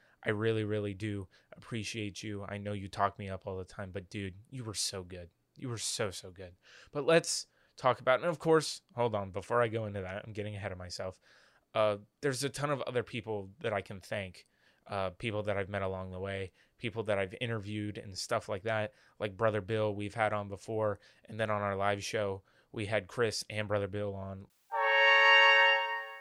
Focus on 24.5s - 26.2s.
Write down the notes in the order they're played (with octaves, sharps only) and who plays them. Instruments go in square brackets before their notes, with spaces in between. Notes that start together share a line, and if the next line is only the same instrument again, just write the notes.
[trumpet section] A4 C#5 G5 A#5